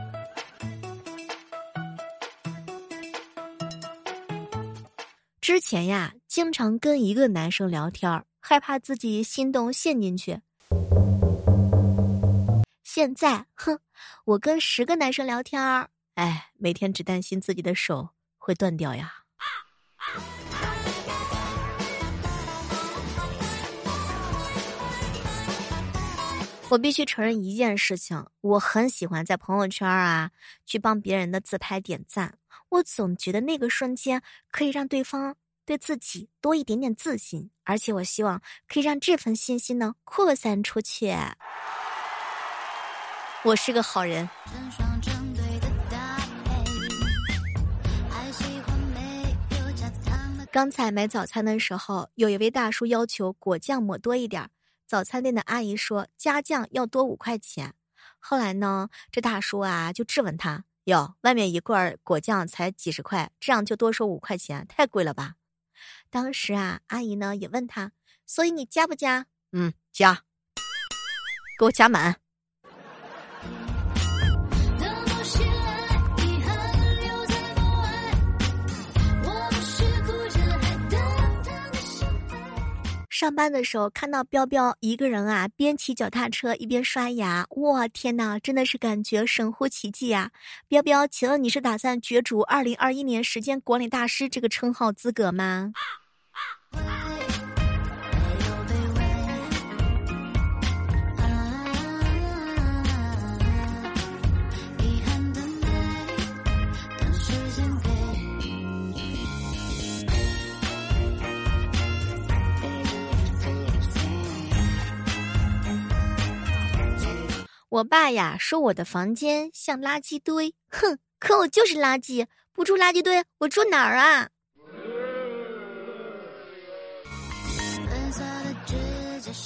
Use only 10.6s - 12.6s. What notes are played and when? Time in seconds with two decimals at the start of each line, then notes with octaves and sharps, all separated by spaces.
10.72 F2
10.92 F2
10.96 G2
11.22 F2
11.47 G2
11.73 G2
11.98 G2
12.23 G2
12.48 A2